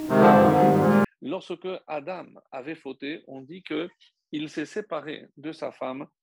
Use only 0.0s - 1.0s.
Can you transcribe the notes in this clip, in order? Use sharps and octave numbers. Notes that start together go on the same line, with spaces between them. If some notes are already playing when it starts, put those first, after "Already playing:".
Already playing: D#4
C3 D#3 G#3
D3 F3
C4
G2
G#2 D#3
G3
G#2
A#2 G#3